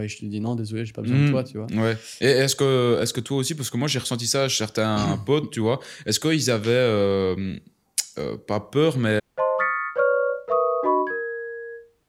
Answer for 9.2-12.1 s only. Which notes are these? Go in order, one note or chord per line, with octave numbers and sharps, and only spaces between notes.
C5 D#5 A5 C6
C#6 D#6 F6 A6 B6 C#7
B4 C#5 D5 C#6 F6
A#4 B4 E5 C#6 D#6
D4 F#4 D#5 B5 C#6
A#4 G#6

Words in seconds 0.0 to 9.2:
et je te dis non, désolé, j'ai pas besoin de Mhm. toi, tu vois. Ouais. Et est-ce que, est-ce que toi aussi, parce que moi j'ai ressenti ça chez certains potes, tu vois, est-ce qu'ils avaient euh, euh, pas peur, mais